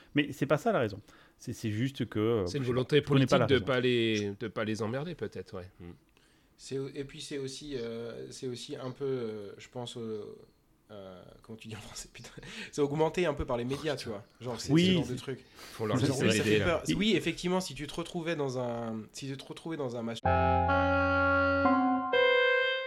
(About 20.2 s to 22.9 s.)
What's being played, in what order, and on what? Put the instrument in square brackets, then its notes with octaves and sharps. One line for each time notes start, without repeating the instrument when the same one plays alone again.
[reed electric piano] F2 G5 G#5 [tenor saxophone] C3
[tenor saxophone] C#4
[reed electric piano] C4 F#5 C6
[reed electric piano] B4 [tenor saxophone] C5